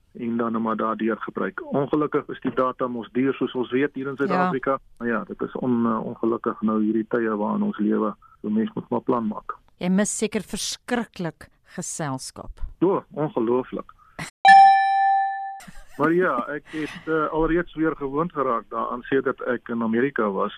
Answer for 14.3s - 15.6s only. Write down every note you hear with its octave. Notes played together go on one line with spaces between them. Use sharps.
G5 A6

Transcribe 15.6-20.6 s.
Maar ja, ek het uh, alreeds weer gewoond geraak daaraan sedert ek in Amerika was